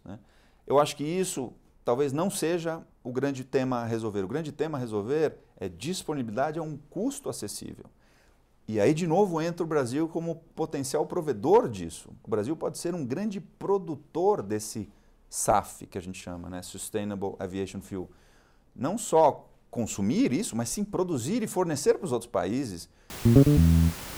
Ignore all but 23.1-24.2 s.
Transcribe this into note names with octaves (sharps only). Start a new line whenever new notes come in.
A#2
C#3
D3
E2